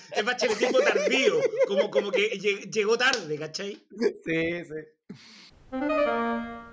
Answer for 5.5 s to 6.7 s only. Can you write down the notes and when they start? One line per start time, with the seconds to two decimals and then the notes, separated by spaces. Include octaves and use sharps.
5.72 C4
5.81 D4
5.89 D#5
5.98 D5
6.06 A#3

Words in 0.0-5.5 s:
Es bacheletismo tardío. Como, como que lle- llegó tarde, ¿cachai? Sí, sí.